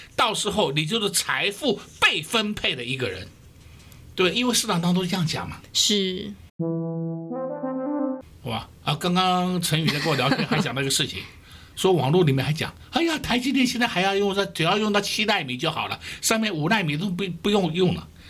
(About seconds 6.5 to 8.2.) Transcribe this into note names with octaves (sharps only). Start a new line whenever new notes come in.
E3
B3
C4
D4
C4
C4
D4
C4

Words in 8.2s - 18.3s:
好吧？啊，刚刚陈宇在跟我聊天，还讲那个事情，说网络里面还讲，哎呀，台积电现在还要用，只要用到七纳米就好了，上面五纳米都不不用用了，